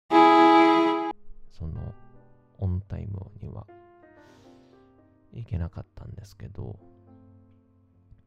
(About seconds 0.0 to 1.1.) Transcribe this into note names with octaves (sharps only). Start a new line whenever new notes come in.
E4 G#4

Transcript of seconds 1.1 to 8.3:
そのオンタイムには行けなかったんですけど、